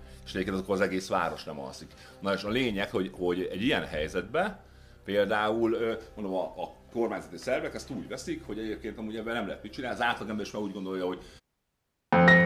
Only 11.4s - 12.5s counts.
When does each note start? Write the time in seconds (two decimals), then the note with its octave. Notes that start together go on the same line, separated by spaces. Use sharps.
12.13 F2
12.28 A#6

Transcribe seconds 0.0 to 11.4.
és egyébként akkor az egész város nem alszik. Na és a lényeg, hogy, hogy egy ilyen helyzetben például, mondom, a, a kormányzati szervek ezt úgy veszik, hogy egyébként amúgy ebben nem lehet mit csinálni. Az átlagember is már úgy gondolja, hogy,